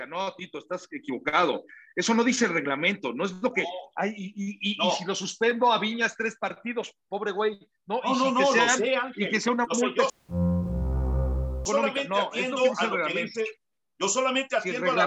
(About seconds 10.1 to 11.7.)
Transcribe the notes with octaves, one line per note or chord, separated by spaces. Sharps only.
F2
C2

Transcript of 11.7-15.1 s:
solamente No, es lo atiendo que dice a el lo que reglamento. dice, yo solamente Si el atiendo a la...